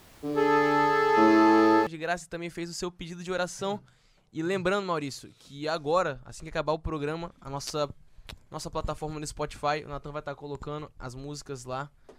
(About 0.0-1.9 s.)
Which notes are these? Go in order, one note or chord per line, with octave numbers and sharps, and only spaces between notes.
D3
G#4 A4
A2